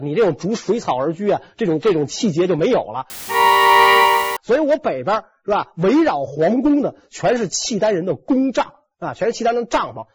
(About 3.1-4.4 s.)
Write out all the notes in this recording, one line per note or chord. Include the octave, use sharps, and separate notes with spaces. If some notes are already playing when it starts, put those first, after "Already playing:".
G4 A#4 D5 A#5 B5 C#6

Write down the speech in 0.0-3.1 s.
你这种逐水草而居啊，这种这种气节就没有了。